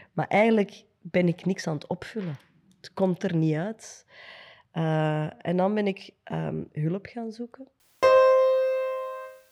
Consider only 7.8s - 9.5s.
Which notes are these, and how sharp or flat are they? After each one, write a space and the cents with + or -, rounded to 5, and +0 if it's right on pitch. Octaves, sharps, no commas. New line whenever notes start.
C5 -5 D#5 +0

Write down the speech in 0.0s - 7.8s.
Maar eigenlijk ben ik niks aan het opvullen. Het komt er niet uit. Uh, en dan ben ik um, hulp gaan zoeken.